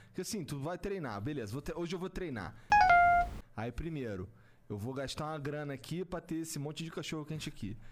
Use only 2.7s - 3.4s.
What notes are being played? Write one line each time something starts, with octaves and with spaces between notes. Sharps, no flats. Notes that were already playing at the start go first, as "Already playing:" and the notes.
G#5
F#5
F5